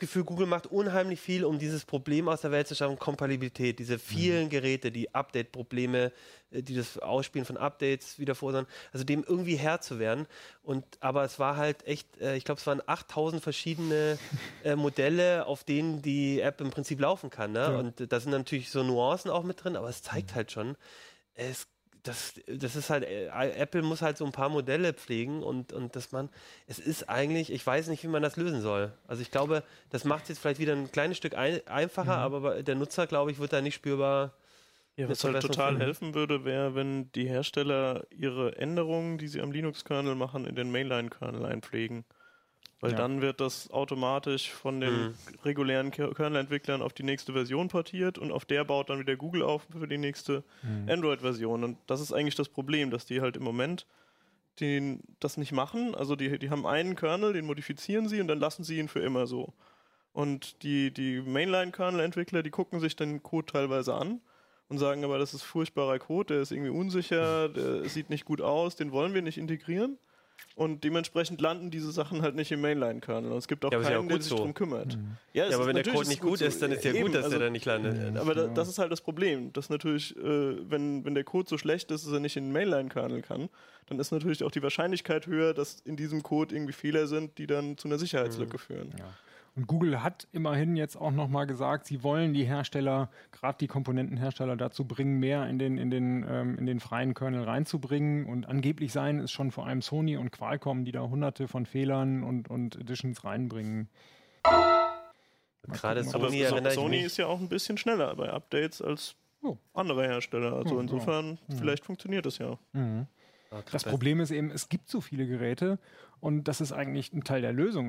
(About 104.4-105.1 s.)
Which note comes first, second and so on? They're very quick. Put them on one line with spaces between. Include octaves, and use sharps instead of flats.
E5 A5 F4 A#5